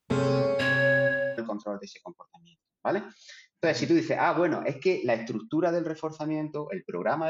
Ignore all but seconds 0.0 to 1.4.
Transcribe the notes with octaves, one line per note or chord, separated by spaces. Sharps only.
C3 A3 C#4 G#4
C3 C#5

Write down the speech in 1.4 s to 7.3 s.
el control de ese comportamiento, ¿vale? Entonces, si tú dices, ah, bueno, es que la estructura del reforzamiento, el programa